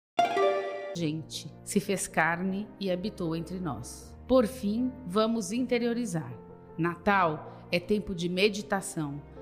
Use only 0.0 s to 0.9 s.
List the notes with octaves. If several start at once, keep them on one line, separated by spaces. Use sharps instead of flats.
F5
G5
G#5
G4
D5